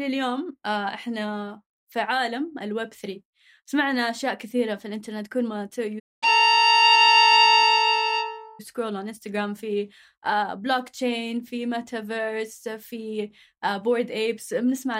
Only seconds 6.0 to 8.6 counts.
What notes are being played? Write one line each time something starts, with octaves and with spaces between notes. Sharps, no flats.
A4 A#5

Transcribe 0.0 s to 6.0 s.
اليوم آه إحنا في عالم الويب 3 سمعنا أشياء كثيرة في الإنترنت. كل ما you